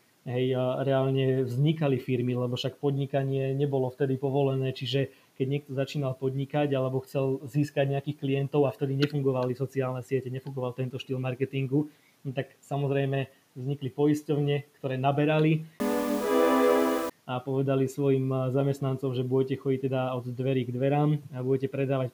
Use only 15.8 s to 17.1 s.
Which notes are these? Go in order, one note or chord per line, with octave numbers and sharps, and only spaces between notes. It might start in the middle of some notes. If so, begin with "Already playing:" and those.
Already playing: G#3 B3 D4
C4 E4 G#4 B4 D5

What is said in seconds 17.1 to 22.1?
a povedali svojim zamestnancom, že budete chodiť teda od dverí k dverám a budete predávať